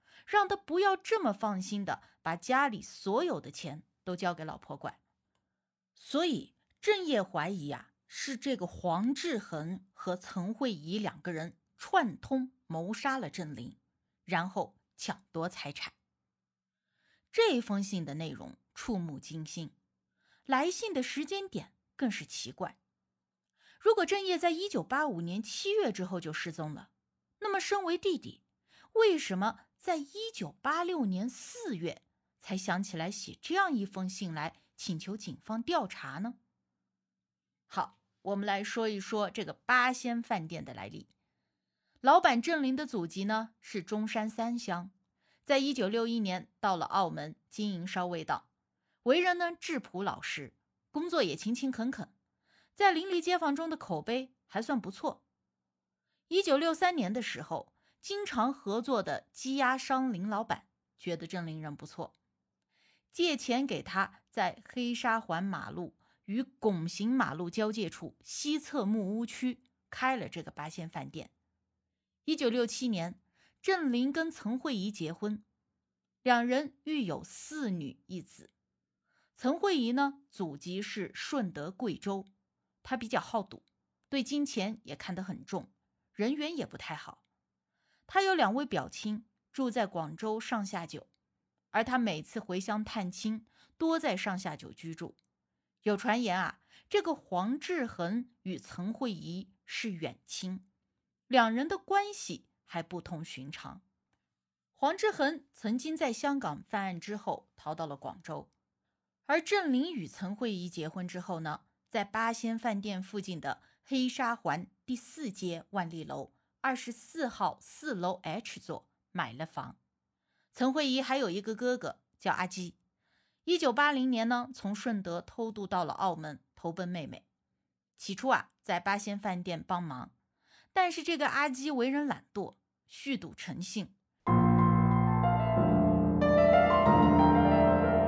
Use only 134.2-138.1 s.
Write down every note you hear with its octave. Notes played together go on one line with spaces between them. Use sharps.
A#1 A#2 F3 C6
C6
C6
A5
F5
E5
E1 D2 D3 F3
D5
E5
F5
C6
E1 D2 D3 F3 A#5
A#5
G5
F5
D5
E5
C5
A#4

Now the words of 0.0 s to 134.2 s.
让他不要这么放心的把家里所有的钱都交给老婆管。所以郑业怀疑啊，是这个黄志恒和曾慧仪两个人串通谋杀了郑林，然后抢夺财产。这封信的内容触目惊心，来信的时间点更是奇怪。如果郑业在一九八五年七月之后就失踪了，那么身为弟弟，为什么在一九八六年四月才想起来写这样一封信来请求警方调查呢？好，我们来说一说这个八仙饭店的来历。老板郑林的祖籍呢是中山三乡。在一九六一年到了澳门经营烧味道，为人呢质朴老实，工作也勤勤恳恳，在邻里街坊中的口碑还算不错。一九六三年的时候，经常合作的鸡鸭商林老板觉得郑林人不错，借钱给他在黑沙环马路与拱形马路交界处西侧木屋区开了这个八仙饭店。一九六七年。郑林跟岑慧仪结婚，两人育有四女一子。岑慧仪呢，祖籍是顺德贵州，她比较好赌，对金钱也看得很重，人缘也不太好。她有两位表亲住在广州上下九，而她每次回乡探亲，多在上下九居住。有传言啊，这个黄志恒与岑慧仪是远亲，两人的关系。还不同寻常。黄志恒曾经在香港犯案之后逃到了广州，而郑林与岑慧仪结婚之后呢，在八仙饭店附近的黑沙环第四街万利楼二十四号四楼 H 座买了房。岑慧仪还有一个哥哥叫阿基，一九八零年呢，从顺德偷渡到了澳门投奔妹妹。起初啊，在八仙饭店帮忙，但是这个阿基为人懒惰，酗赌成性。